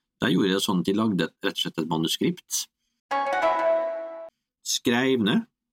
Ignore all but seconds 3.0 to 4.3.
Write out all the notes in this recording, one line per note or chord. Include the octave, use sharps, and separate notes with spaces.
B2 C#4 C#5
C#4
F#4 F#5
B2 E4 E5
B2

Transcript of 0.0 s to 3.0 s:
der gjorde jeg det sånn at de lagde rett og slett et manuskript,